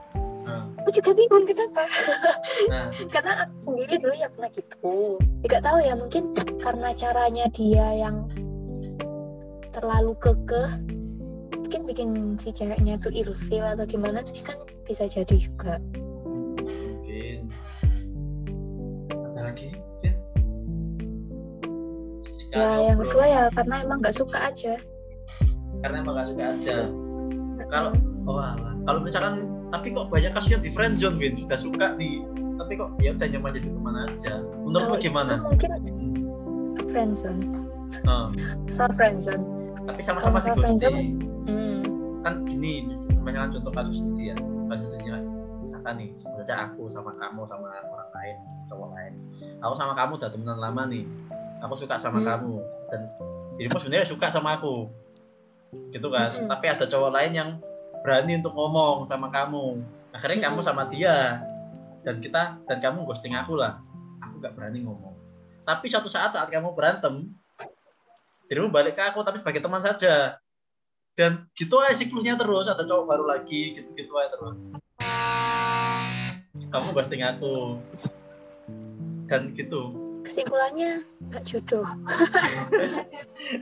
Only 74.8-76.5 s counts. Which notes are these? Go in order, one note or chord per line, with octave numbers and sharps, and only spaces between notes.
B1 F#3 A#3